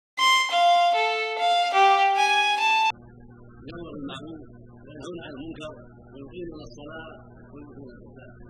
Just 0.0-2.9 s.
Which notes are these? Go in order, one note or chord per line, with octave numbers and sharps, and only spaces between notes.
C6
F5
A4
F5
G4
G#5
A5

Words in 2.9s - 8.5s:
يأمر بالمعروف وينهون عن المنكر ويقيمون الصلاة الزكاة